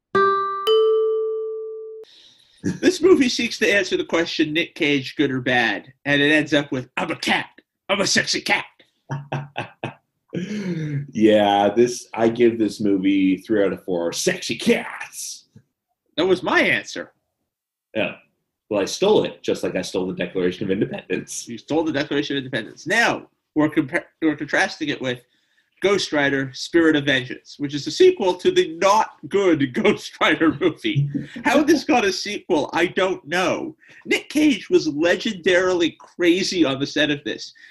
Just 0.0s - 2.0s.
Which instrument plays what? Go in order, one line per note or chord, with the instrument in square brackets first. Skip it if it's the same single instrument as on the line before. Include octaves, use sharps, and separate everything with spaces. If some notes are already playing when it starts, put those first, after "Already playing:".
[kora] G4
[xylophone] A4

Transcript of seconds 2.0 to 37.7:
This movie seeks to answer the question Nick Cage, good or bad, and it ends up with I'm a cat. I'm a sexy cat. yeah, this I give this movie three out of four. Sexy cats. That was my answer. Yeah. Well, I stole it, just like I stole the Declaration of Independence. You stole the Declaration of Independence. Now we're, compa- we're contrasting it with Ghost Rider: Spirit of Vengeance, which is a sequel to the not good Ghost Rider movie. How this got a sequel, I don't know. Nick Cage was legendarily crazy on the set of this.